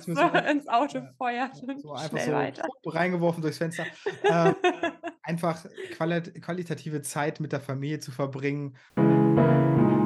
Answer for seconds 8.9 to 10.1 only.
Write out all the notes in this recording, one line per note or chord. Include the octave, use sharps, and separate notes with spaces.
C#3 E3 G#3
C#3 E3 A#3 E4
A#2 G#3 D#4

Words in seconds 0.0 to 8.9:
so ins Auto ja, feuert so einfach so weiter. reingeworfen durchs Fenster. Ähm, einfach qualit qualitative Zeit mit der Familie zu verbringen